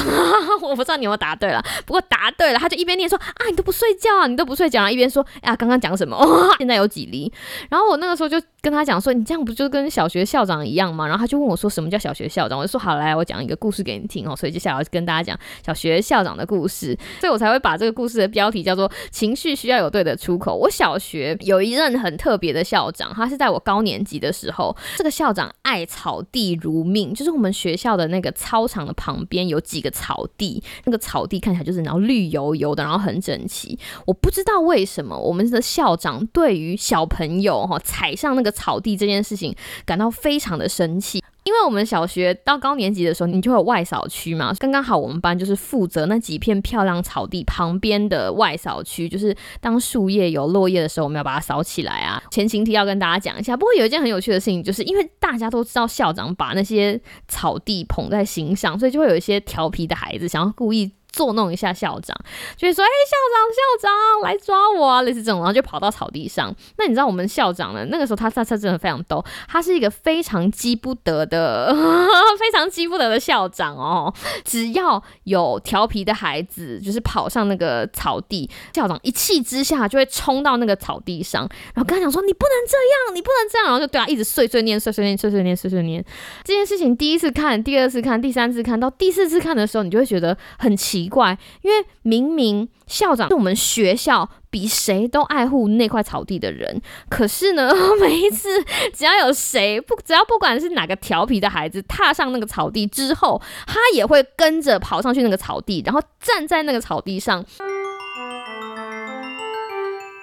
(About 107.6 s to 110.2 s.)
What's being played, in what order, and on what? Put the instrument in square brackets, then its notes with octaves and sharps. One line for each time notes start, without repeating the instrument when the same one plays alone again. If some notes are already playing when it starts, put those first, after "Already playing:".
Already playing: [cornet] G4 [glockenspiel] F#6
[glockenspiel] C7
D6
B5
[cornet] B3 [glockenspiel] E7
[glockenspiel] G7
[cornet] A3 [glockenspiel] B6
[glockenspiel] E6
[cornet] A3 [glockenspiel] A6
[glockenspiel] C7
[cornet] C4 [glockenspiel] E6
[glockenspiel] B5
[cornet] A4 [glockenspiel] F#7
[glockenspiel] G6
[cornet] G4 [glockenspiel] D7
[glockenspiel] G6
E7